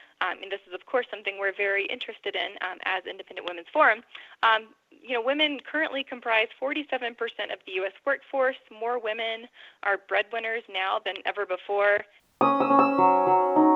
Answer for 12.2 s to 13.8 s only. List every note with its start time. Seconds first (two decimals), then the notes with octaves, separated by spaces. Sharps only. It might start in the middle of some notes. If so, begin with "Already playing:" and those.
12.41 C#4 D#6
12.60 E6
12.70 C#4
12.79 E6
12.98 F#3
13.27 F#3
13.56 D#4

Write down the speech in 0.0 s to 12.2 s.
Um, and this is, of course, something we're very interested in um, as Independent Women's Forum. Um, you know, women currently comprise 47% of the U.S. workforce. More women are breadwinners now than ever before,